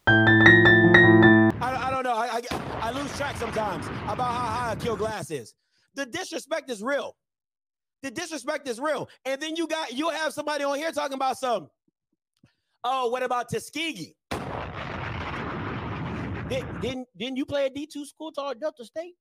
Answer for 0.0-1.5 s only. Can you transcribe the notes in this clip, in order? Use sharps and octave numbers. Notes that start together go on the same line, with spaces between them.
A2 G6
A2 A6
A6
F3 A#6
A2 A6
F3
A#6
A2
A2 A6